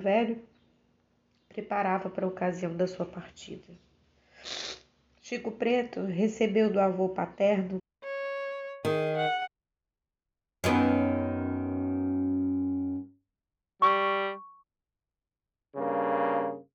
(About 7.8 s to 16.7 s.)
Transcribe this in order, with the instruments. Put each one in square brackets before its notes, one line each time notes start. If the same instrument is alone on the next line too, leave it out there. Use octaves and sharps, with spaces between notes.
[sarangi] C#5
[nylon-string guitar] D#3 [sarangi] G#4
[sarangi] F#5
[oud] F#2 D#3 B3
[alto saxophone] G3 [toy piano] C#6
[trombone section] G2 C#3 A#3